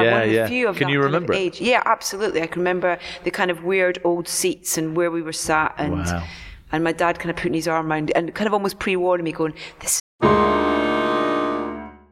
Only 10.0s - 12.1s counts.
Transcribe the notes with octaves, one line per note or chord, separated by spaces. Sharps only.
D2 A#2 G#3 D4 D#4 C6